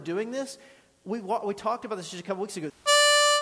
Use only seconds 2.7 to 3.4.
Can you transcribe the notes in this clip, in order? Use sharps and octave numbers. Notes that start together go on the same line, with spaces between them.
D5